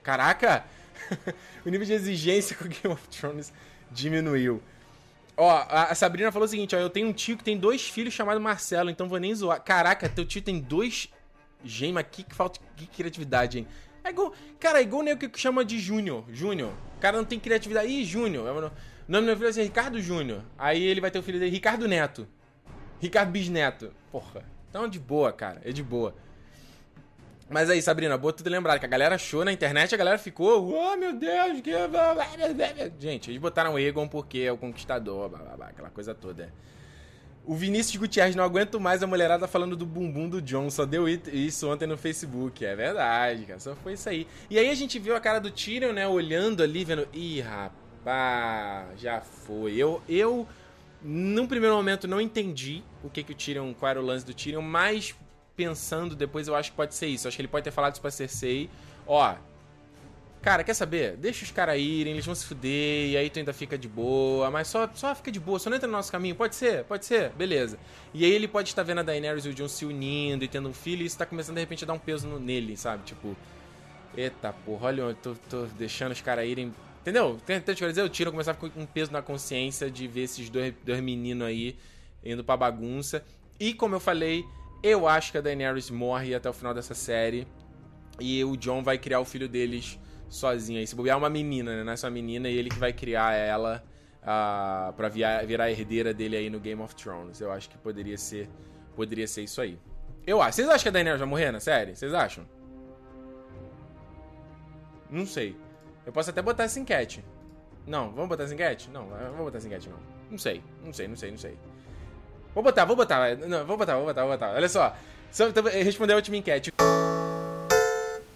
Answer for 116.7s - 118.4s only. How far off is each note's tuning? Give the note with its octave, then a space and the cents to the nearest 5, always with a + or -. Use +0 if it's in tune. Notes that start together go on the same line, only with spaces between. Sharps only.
E3 +0 C#4 +0 A4 +0
A4 +0 C5 -45 F5 +45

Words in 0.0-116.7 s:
Caraca! o nível de exigência com Game of Thrones diminuiu. Ó, a Sabrina falou o seguinte, ó, eu tenho um tio que tem dois filhos chamados Marcelo, então vou nem zoar. Caraca, teu tio tem dois gema que falta que criatividade, hein? É igual, cara, é igual o que chama de Júnior. Júnior. O cara não tem criatividade. Ih, Júnior. O nome do meu filho vai ser Ricardo Júnior. Aí ele vai ter o filho dele, Ricardo Neto. Ricardo Bisneto. Porra. Então de boa, cara. É de boa. Mas aí, Sabrina, boa tudo lembrado que a galera achou na internet, a galera ficou, oh meu Deus, que. Gente, eles botaram Egon porque é o conquistador, blá, blá, blá, aquela coisa toda. O Vinícius Gutierrez não aguento mais a mulherada falando do bumbum do John, só deu isso ontem no Facebook. É verdade, cara, só foi isso aí. E aí a gente viu a cara do Tyrion, né, olhando ali, vendo, ih, rapaz, já foi. Eu, eu num primeiro momento não entendi o que que o Tyrion, qual era o lance do Tyrion, mas pensando depois eu acho que pode ser isso. Eu acho que ele pode ter falado isso pra Cersei, ó, Cara, quer saber? Deixa os caras irem, eles vão se fuder, e aí tu ainda fica de boa, mas só, só fica de boa, só não entra no nosso caminho. Pode ser? Pode ser? Beleza. E aí ele pode estar vendo a Daenerys e o Jon se unindo e tendo um filho, e isso tá começando de repente a dar um peso no, nele, sabe? Tipo, eita porra, olha, eu tô, tô deixando os caras irem. Entendeu? Tenta te dizer, o Tiro começar com um peso na consciência de ver esses dois, dois meninos aí indo pra bagunça. E como eu falei, eu acho que a Daenerys morre até o final dessa série. E o John vai criar o filho deles sozinho aí. Se bobear é uma menina, né? Nasce uma menina e ele que vai criar ela uh, pra virar, virar a herdeira dele aí no Game of Thrones. Eu acho que poderia ser, poderia ser isso aí. Eu acho. Vocês acham que a Daenerys vai morrer na série? Vocês acham? Não sei. Eu posso até botar essa enquete. Não, vamos botar essa enquete? Não, vamos botar essa enquete não. Não sei, não sei, não sei, não sei. Vou botar, vou botar. Não, vou botar, vou botar, vou botar. Olha só. Então, responder a última enquete.